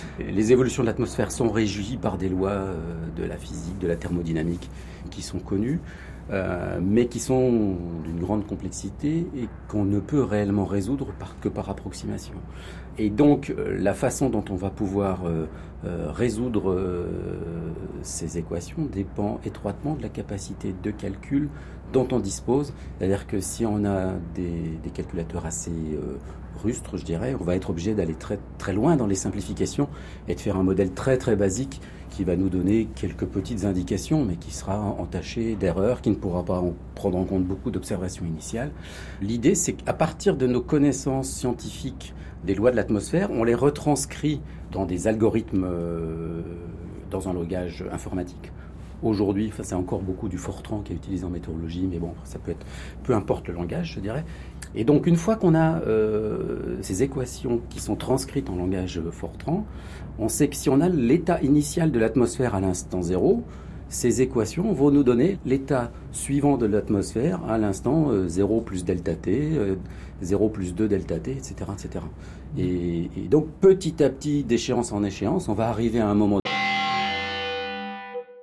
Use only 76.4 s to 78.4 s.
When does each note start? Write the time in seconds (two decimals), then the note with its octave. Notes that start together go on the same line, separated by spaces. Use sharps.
76.47 B4 G5